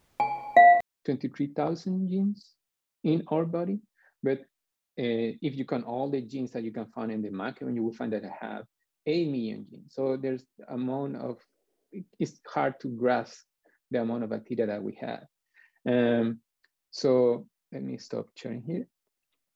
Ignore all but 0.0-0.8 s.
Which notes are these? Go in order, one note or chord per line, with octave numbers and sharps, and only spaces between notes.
G#5
F5